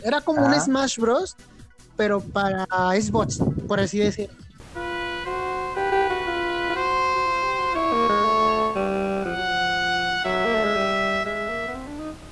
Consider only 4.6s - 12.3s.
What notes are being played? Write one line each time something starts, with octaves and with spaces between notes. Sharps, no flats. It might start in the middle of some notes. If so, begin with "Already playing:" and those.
F4 B4
F#4 C5
G4 B4
G4
F#4
F4
F4
F#4 C5
F#4
F4
G4
F#4
F4
E4 C#5
A#3
G#3
A3
G3
F3 F#5
F#3
F3
F#3 E5
A#3
A3
G#3
G3
G#3 E5
A#3
B3
C4
D4
D#4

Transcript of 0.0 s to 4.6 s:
Era como un Smash Bros, pero para Xbox, por así decirlo.